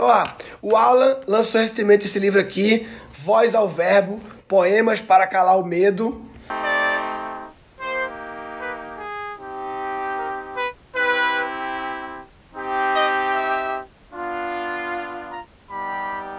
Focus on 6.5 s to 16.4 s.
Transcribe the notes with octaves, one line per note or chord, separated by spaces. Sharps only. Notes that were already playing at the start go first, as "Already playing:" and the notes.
Already playing: A3 C4 D#4 G4
D5
A#3 D#4 G4 C5
B4
G#4
C4 D#4 G4
A#4
B4
C4 E4 G4 B4
C4 D#4 G4
D#5
E5
B3 D4 F4
A#5
G3 B3 D#4 G4 B5